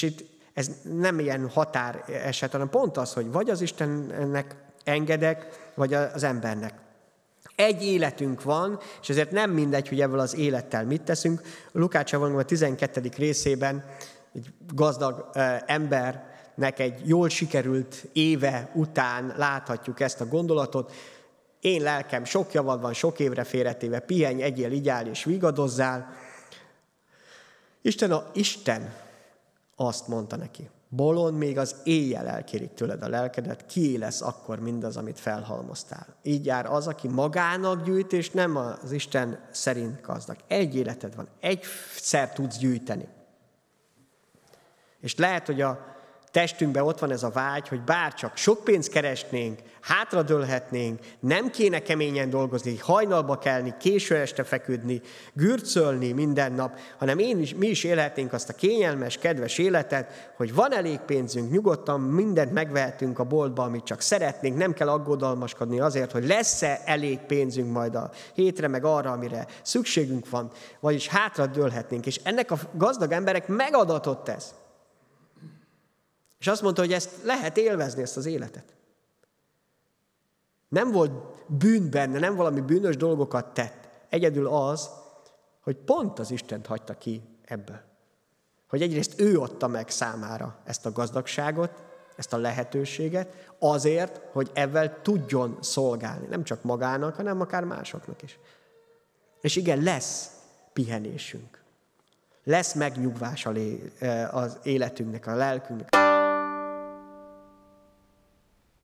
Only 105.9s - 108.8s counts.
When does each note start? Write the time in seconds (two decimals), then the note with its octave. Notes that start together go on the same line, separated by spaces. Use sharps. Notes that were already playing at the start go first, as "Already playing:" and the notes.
105.93 G3 D4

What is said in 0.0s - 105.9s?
itt ez nem ilyen határ eset, hanem pont az, hogy vagy az Istennek engedek, vagy az embernek. Egy életünk van, és ezért nem mindegy, hogy ebből az élettel mit teszünk. Lukács a 12. részében egy gazdag embernek egy jól sikerült éve után láthatjuk ezt a gondolatot. Én lelkem sok javad van, sok évre félretéve, pihenj, egyél, igyál és vigadozzál. Isten, a, Isten azt mondta neki, bolond még az éjjel elkérik tőled a lelkedet, ki lesz akkor mindaz, amit felhalmoztál. Így jár az, aki magának gyűjt, és nem az Isten szerint gazdag. Egy életed van, egyszer tudsz gyűjteni. És lehet, hogy a testünkben ott van ez a vágy, hogy bárcsak sok pénzt keresnénk, hátradőlhetnénk, nem kéne keményen dolgozni, hajnalba kelni, késő este feküdni, gürcölni minden nap, hanem én is, mi is élhetnénk azt a kényelmes, kedves életet, hogy van elég pénzünk, nyugodtan mindent megvehetünk a boltba, amit csak szeretnénk, nem kell aggodalmaskodni azért, hogy lesz-e elég pénzünk majd a hétre, meg arra, amire szükségünk van, vagyis hátradőlhetnénk. És ennek a gazdag emberek megadatott ez. És azt mondta, hogy ezt lehet élvezni, ezt az életet. Nem volt bűn benne, nem valami bűnös dolgokat tett. Egyedül az, hogy pont az Istent hagyta ki ebből. Hogy egyrészt ő adta meg számára ezt a gazdagságot, ezt a lehetőséget, azért, hogy ebben tudjon szolgálni. Nem csak magának, hanem akár másoknak is. És igen, lesz pihenésünk. Lesz megnyugvás az életünknek, a lelkünknek,